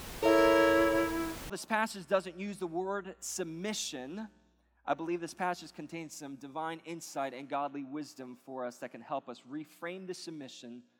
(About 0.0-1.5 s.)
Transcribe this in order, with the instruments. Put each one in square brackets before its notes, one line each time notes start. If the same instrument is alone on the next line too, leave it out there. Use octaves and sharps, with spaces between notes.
[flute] E4 [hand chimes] A4 E5 [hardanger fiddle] A#4 [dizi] C#5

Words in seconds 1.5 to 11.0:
this passage doesn't use the word submission, I believe this passage contains some divine insight and godly wisdom for us that can help us reframe the submission